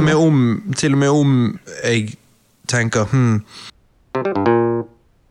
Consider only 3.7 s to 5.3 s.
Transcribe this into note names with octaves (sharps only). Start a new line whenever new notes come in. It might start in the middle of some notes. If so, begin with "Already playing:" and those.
C3
G3
G2
A#2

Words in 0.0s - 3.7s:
med om, til og med om jeg tenker hmm,